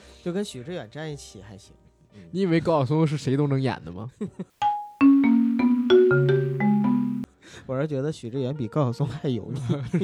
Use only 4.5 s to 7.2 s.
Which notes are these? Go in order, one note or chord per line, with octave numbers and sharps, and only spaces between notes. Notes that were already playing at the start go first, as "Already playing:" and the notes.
G#5
C#4
A#3
B3
F#4
C#3
G4
G#3
B3